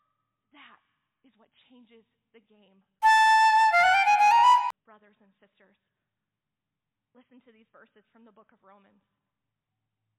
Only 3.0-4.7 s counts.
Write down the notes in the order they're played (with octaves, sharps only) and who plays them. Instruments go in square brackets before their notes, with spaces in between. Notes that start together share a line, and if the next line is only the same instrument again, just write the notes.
[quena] A5
F5
F#5
G5
G#5
G#5
A#5
B5